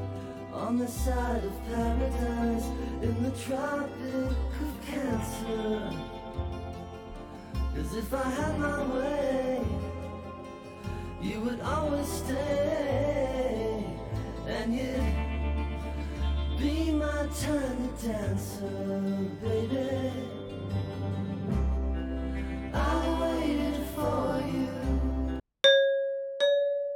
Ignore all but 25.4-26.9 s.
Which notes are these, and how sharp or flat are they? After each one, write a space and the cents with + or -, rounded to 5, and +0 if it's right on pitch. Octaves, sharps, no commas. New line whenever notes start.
C#5 -20
C#5 +45